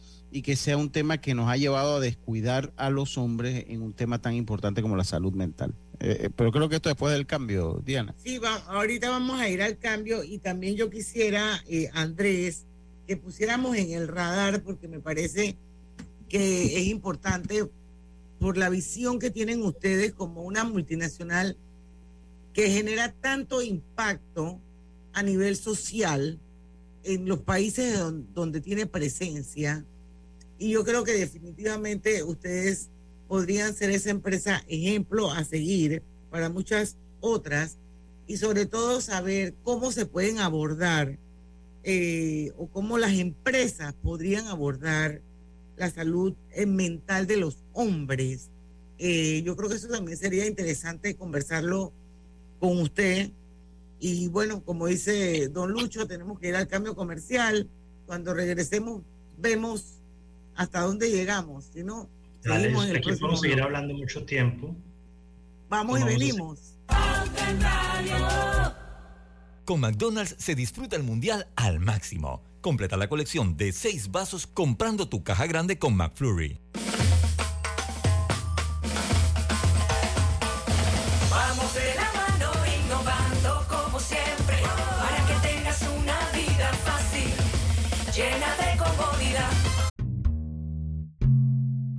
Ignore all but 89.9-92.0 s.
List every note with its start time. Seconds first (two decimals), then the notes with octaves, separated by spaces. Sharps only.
89.99 B1 G2
90.25 D#2
91.21 C3 A3